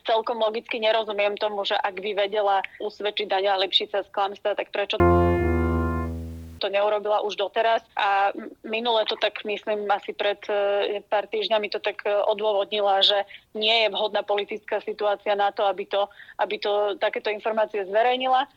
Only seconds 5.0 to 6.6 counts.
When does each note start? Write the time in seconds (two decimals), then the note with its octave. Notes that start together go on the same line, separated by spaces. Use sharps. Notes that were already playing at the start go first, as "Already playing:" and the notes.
Already playing: F2 F4
5.41 E2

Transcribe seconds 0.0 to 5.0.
Celkom logicky nerozumiem tomu, že ak by vedela usvedčiť Daniela Lipšica z klamstva, tak prečo